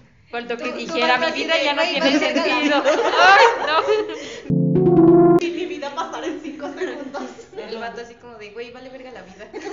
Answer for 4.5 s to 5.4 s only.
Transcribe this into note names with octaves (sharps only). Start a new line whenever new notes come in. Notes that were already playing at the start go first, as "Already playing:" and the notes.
Already playing: D3 F3 A3 C4
F#4
F4
E4
F4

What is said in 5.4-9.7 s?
Vi mi vida pasar en cinco segundos. El vato así como de, güey, vale verga la vida.